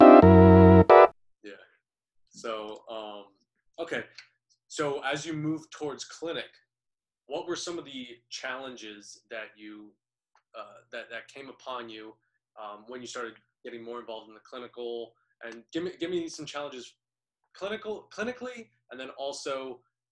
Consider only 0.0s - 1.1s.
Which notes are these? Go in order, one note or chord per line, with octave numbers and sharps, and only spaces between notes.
C4 D4 D#4 F4 G4 E5
F#2 E4 A#4
F#4 G#4 A#4 B4 D5 E5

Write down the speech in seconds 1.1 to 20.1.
Yeah. So, um, okay. So as you move towards clinic, what were some of the challenges that you uh, that that came upon you um, when you started getting more involved in the clinical? And give me give me some challenges, clinical clinically, and then also